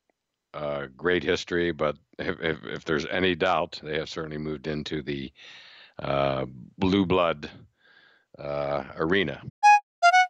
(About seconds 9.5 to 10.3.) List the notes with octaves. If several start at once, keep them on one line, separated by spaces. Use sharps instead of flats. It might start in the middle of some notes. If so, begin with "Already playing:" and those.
G#5
F5
F#5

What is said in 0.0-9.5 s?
uh, great history, but if, if, if, there's any doubt, they have certainly moved into the uh, blue blood uh, arena.